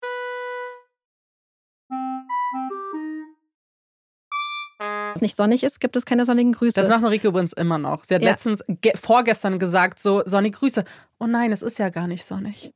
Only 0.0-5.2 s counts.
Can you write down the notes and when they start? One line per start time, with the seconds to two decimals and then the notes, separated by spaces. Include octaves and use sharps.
0.03 B4
1.91 C4
2.29 B5
2.54 C4
2.70 G4
2.93 D#4
4.32 D6
4.80 G#3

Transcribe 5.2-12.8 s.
es nicht sonnig ist, gibt es keine sonnigen Grüße. Das macht Marike übrigens immer noch. Sie hat ja. letztens, vorgestern gesagt, so sonnige Grüße. Oh nein, es ist ja gar nicht sonnig.